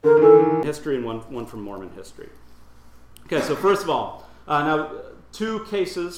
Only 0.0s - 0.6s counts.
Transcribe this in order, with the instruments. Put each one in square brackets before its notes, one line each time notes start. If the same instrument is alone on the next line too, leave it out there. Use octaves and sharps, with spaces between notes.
[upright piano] D3 [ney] A#4
[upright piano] D#3
[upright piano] E3 [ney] A4
[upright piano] D#3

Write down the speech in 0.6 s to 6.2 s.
history and one, one from Mormon history. Okay, so first of all, uh, now two cases